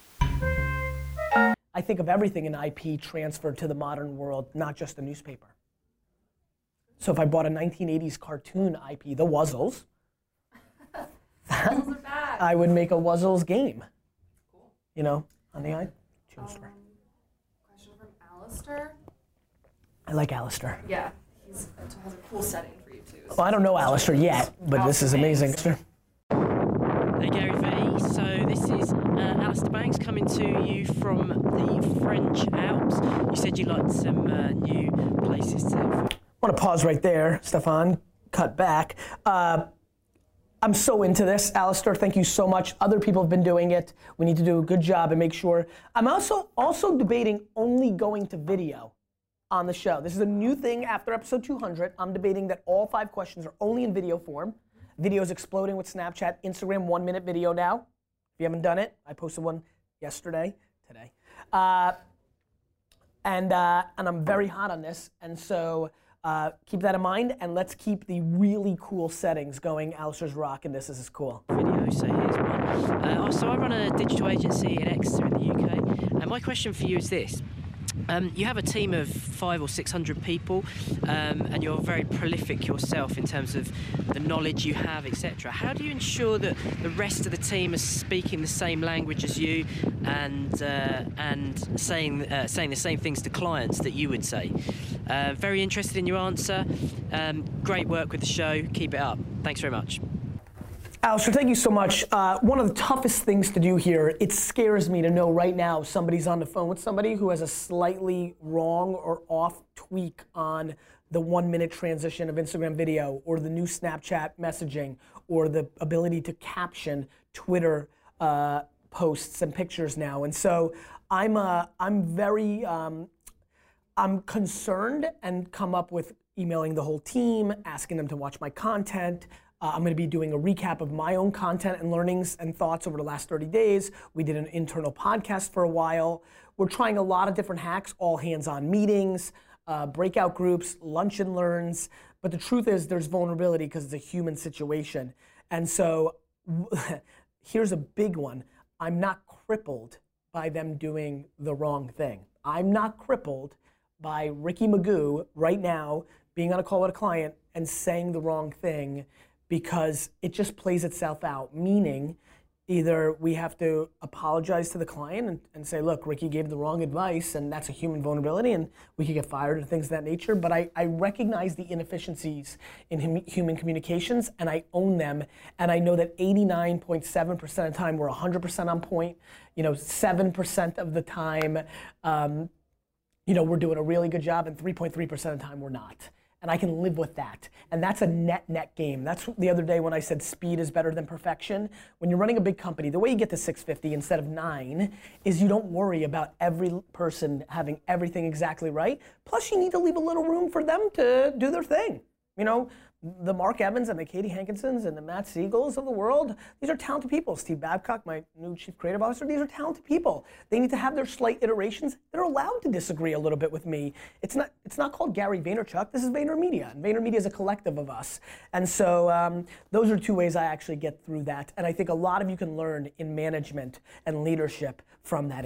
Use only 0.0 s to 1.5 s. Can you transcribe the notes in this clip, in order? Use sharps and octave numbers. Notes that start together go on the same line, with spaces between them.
F1 C2 C#3 B5
D#2 C5
C#2
D#5 E5
A3 A#4 C#5 G#5 A#5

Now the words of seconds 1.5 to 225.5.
I think of everything in IP transferred to the modern world, not just a newspaper. So if I bought a 1980s cartoon IP, The Wuzzles, Those are bad. I would make a Wuzzles game. You know, on the iTunes um, store. Question from Alistair. I like Alistair. Yeah, he's has a cool setting for you too. Well, I don't know Alistair yet, but this is amazing Gary Vee, so this is uh, Alistair Banks coming to you from the French Alps. You said you liked some uh, new places to. I want to pause right there, Stefan. Cut back. Uh, I'm so into this, Alistair. Thank you so much. Other people have been doing it. We need to do a good job and make sure. I'm also also debating only going to video on the show. This is a new thing after episode 200. I'm debating that all five questions are only in video form. Video is exploding with Snapchat, Instagram, one minute video now. If you haven't done it, I posted one yesterday, today. Uh, and uh, and I'm very hot on this. And so uh, keep that in mind, and let's keep the really cool settings going. Alistair's rocking this. This is cool. video, so here's one. Uh, so I run a digital agency in Exeter in the UK, and my question for you is this. Um, you have a team of five or six hundred people, um, and you're very prolific yourself in terms of the knowledge you have, etc. How do you ensure that the rest of the team is speaking the same language as you, and uh, and saying uh, saying the same things to clients that you would say? Uh, very interested in your answer. Um, great work with the show. Keep it up. Thanks very much. Alistair, thank you so much. Uh, one of the toughest things to do here, it scares me to know right now somebody's on the phone with somebody who has a slightly wrong or off tweak on the one minute transition of Instagram video or the new Snapchat messaging or the ability to caption Twitter uh, posts and pictures now. And so I'm, uh, I'm very, um, I'm concerned and come up with emailing the whole team, asking them to watch my content. Uh, I'm going to be doing a recap of my own content and learnings and thoughts over the last 30 days. We did an internal podcast for a while. We're trying a lot of different hacks, all hands on meetings, uh, breakout groups, lunch and learns. But the truth is, there's vulnerability because it's a human situation. And so here's a big one I'm not crippled by them doing the wrong thing. I'm not crippled by Ricky Magoo right now being on a call with a client and saying the wrong thing because it just plays itself out. Meaning, either we have to apologize to the client and, and say, look, Ricky gave the wrong advice, and that's a human vulnerability, and we could get fired and things of that nature. But I, I recognize the inefficiencies in hum- human communications, and I own them. And I know that 89.7% of the time we're 100% on point. You know, 7% of the time, um, you know, we're doing a really good job, and 3.3% of the time we're not. And I can live with that. And that's a net net game. That's the other day when I said speed is better than perfection. When you're running a big company, the way you get to 650 instead of nine is you don't worry about every person having everything exactly right. Plus, you need to leave a little room for them to do their thing. You know, the Mark Evans and the Katie Hankinsons and the Matt Siegels of the world, these are talented people. Steve Babcock, my new chief creative officer, these are talented people. They need to have their slight iterations. They're allowed to disagree a little bit with me. It's not, it's not called Gary Vaynerchuk. This is VaynerMedia. And VaynerMedia is a collective of us. And so um, those are two ways I actually get through that. And I think a lot of you can learn in management and leadership from that